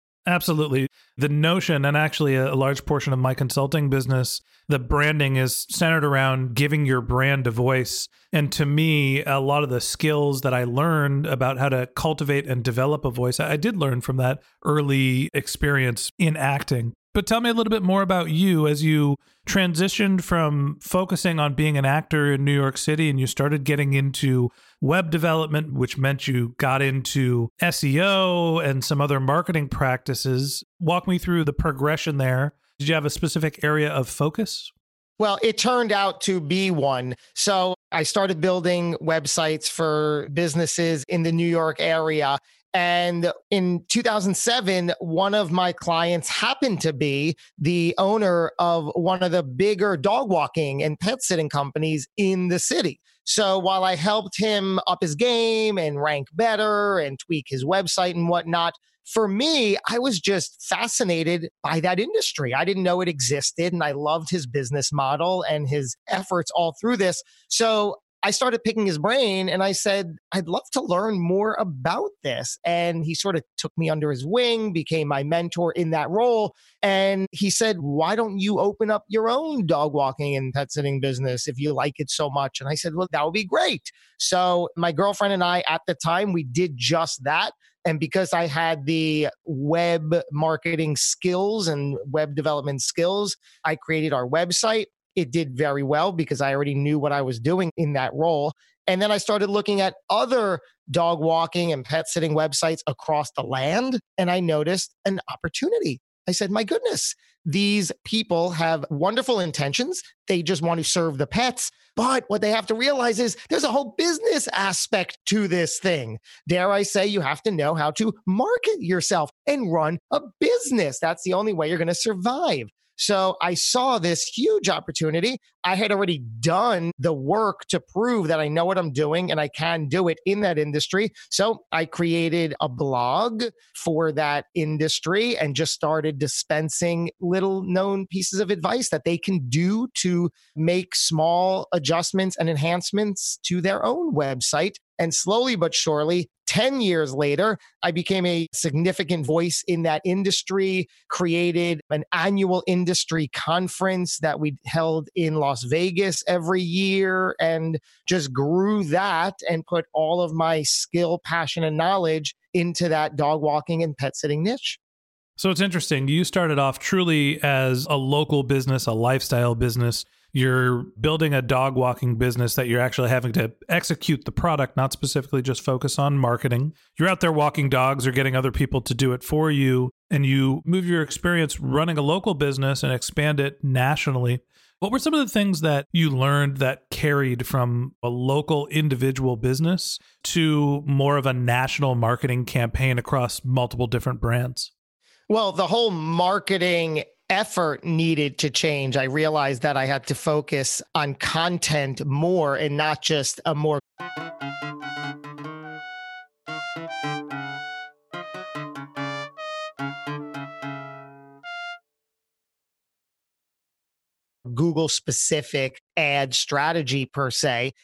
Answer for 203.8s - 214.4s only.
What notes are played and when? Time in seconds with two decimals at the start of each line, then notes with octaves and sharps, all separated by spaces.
203.99 F3 F#5
204.17 D#3
204.20 E3
204.41 C#3 F5
204.62 D3
204.82 C#3 F#5
204.96 D3
205.03 C#3
205.24 D3
205.38 D3
205.44 D#3
205.65 F#5
206.48 D#3 F5
206.76 E3
206.89 G5
207.03 D3
207.30 C#3 F#5
208.13 F3 D#5
208.34 F#3
208.55 D3
208.75 C#3
208.96 C#3 D5
209.38 D#5
209.79 C#3 F5
210.07 D3
210.21 E5
210.34 C#3
210.62 C#3
211.44 F5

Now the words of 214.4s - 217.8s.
Google specific ad strategy per se.